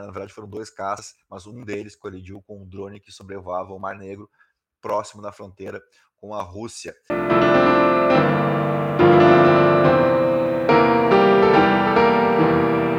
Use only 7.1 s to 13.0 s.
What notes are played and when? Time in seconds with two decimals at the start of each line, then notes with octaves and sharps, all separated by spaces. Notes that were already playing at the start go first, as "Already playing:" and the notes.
Already playing: C2 C3 F3 A3 D4
7.30 C2 C3 F3 A3 E4
7.42 D4
7.54 C4
7.66 D4
8.10 C4
8.15 G1 G2 E3 A#3 D4
8.99 G1 G2 E3 F3 A#3 F4
9.12 E4
9.20 D4
9.28 C4
9.45 C4
9.56 D4
9.84 E2 C3 E3 C4 C5
10.69 E2 C3 E3 A#3 A#4
11.11 G3 G4
11.42 A4
11.53 F1 E2 E3 G3 G4
11.86 A4
11.96 A#3 A#4
12.38 F1 E2 E3